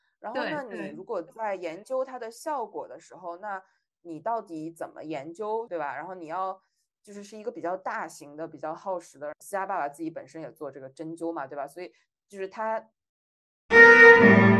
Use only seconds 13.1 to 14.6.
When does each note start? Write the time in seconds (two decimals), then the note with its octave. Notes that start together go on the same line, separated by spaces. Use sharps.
13.71 B3 A#4
14.19 A2 G3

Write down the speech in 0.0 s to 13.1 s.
然后那你如果在研究它的效果的时候，那你到底怎么研究，对吧？然后你要就是是一个比较大型的、比较耗时的。私家爸爸自己本身也做这个针灸嘛，对吧？所以就是他